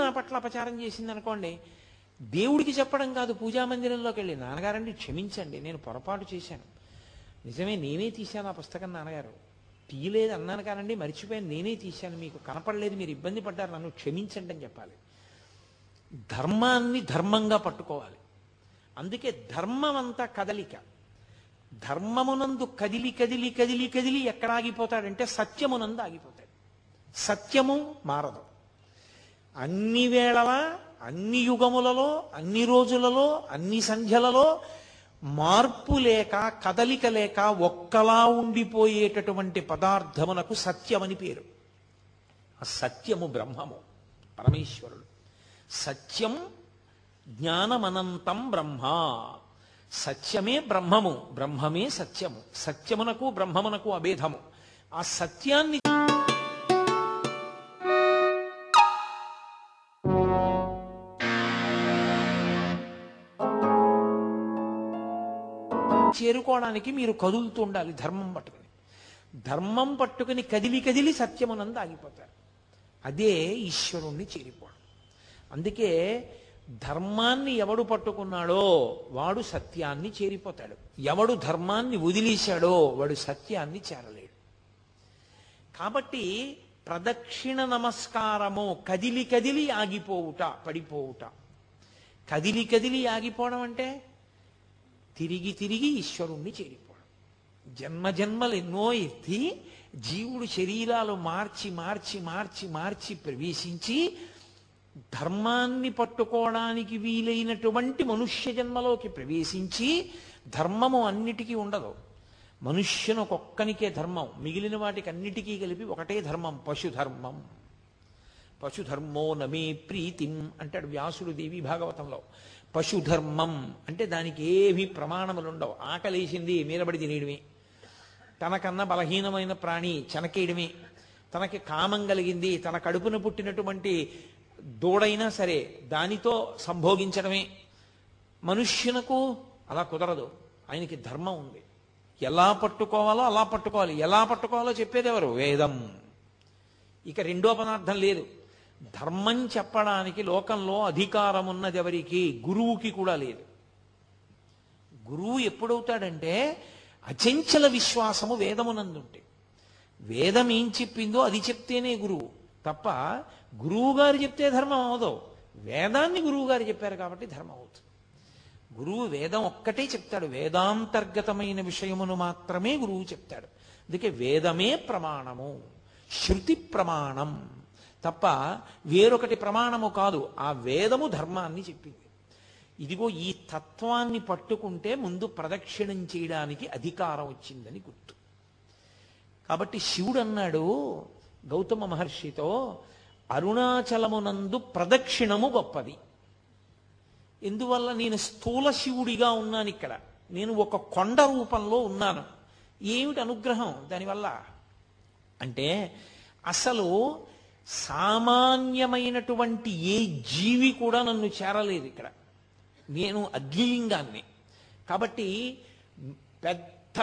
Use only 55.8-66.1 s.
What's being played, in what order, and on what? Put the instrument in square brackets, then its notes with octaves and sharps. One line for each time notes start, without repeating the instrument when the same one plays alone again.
[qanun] D4
C#5
D5
F#4
A4
D5
[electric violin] F#4 D#5
[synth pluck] G#5 A#5 D#6
[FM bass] G1 [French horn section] F2 A#2 F#3
[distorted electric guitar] F2 [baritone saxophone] A#2
[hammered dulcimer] G#3 A3 C4 A#4
A2 G#4 C#5
A5
F5
F#2 A#2 A3 B4
F#2 G#3 E4 A#5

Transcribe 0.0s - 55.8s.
నా పట్ల అపచారం చేసింది అనుకోండి దేవుడికి చెప్పడం కాదు పూజామందిరంలోకి వెళ్ళి నాన్నగారండి క్షమించండి నేను పొరపాటు చేశాను. నిజమే నేనే తీశాను ఆ పుస్తకం నాన్నగారు. తీయలేదు అన్నాను కానండి మర్చిపోయాను నేనే తీశాను మీకు కనపడలేదు మీరు ఇబ్బంది పడ్డారు నన్ను క్షమించండి అని చెప్పాలి. ధర్మాన్ని ధర్మంగా పట్టుకోవాలి. అందుకే ధర్మం అంతా కదలిక. ధర్మమునందు కదిలి కదిలి కదిలి కదిలి ఎక్కడ ఆగిపోతాడంటే సత్యమునందు ఆగిపోతాడు. సత్యము మారదు. అన్ని వేళలా అన్ని యుగములలో అన్ని రోజులలో అన్ని సంధ్యలలో మార్పు లేక కదలిక లేక ఒక్కలా ఉండిపోయేటటువంటి పదార్థమునకు సత్యమని పేరు. ఆ సత్యము బ్రహ్మము పరమేశ్వరుడు. సత్యం జ్ఞానమనంతం బ్రహ్మ. సత్యమే బ్రహ్మము బ్రహ్మమే సత్యము. సత్యమునకు బ్రహ్మమునకు అభేదము. ఆ సత్యాన్ని